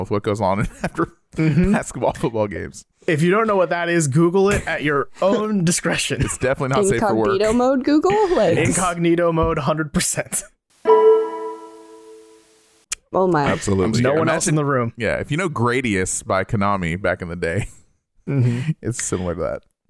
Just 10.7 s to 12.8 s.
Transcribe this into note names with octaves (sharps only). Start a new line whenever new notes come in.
E4 A4 B5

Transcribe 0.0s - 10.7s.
with what goes on after Mm-hmm. basketball football games. If you don't know what that is, Google it at your own discretion. It's definitely not safe for work. Incognito mode Google? Like, Incognito mode, hundred percent.